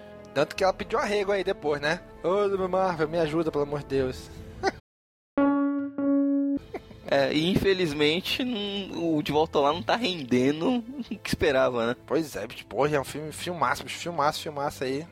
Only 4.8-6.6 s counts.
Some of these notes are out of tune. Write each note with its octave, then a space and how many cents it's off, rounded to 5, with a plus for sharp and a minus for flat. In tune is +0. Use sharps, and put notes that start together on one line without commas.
C#4 +30
C#4 +15